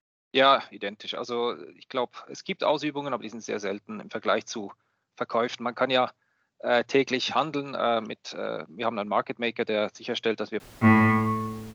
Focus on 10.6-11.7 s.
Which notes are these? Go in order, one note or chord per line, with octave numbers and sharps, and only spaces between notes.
A2